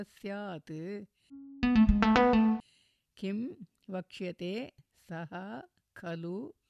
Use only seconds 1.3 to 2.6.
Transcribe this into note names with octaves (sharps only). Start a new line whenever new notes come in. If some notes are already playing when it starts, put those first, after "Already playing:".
Already playing: C#4
B3
A3
G#3
A3
B3
A3